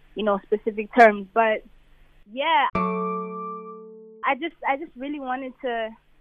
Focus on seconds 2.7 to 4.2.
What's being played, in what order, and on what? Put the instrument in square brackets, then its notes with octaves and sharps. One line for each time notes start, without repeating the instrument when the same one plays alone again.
[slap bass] F#3 [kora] A3 [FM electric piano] D6